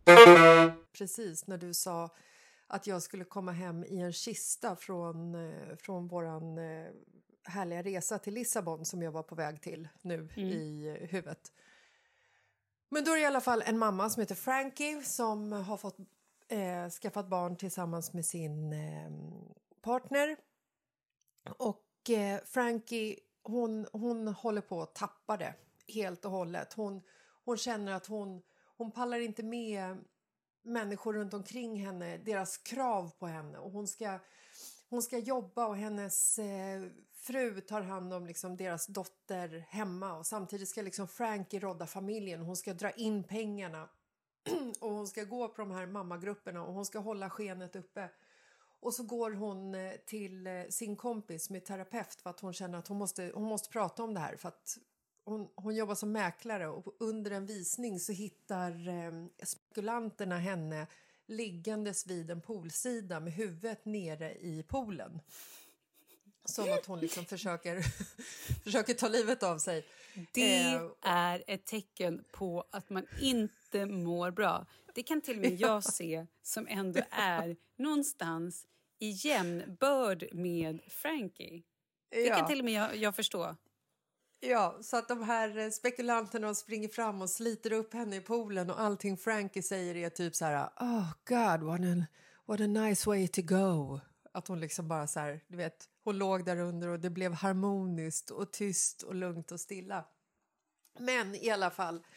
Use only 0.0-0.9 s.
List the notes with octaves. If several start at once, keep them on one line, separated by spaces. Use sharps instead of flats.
F3
A#3
F3
E3